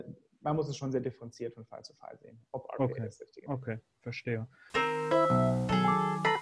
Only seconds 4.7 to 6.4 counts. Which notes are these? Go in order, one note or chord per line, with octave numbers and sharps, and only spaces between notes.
D#3 C4 A#4 C5
E4 C5 E5
B1 B2
D#3 F#3 G#4 A4
G#5 D6
A4 B4 A#5 B5 C7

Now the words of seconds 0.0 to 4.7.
äh, man muss es schon sehr differenziert von Fall zu Fall sehen, ob RPA okay. das Richtige ist. Okay, verstehe.